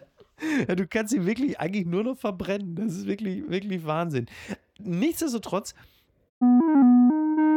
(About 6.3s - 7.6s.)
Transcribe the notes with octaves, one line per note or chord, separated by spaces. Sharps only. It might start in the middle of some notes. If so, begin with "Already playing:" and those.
B3
E4
D#4
C#4
B3
D#4
D#4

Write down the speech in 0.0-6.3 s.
ja, du kannst sie wirklich eigentlich nur noch verbrennen. Das ist wirklich, wirklich Wahnsinn. Nichtsdestotrotz,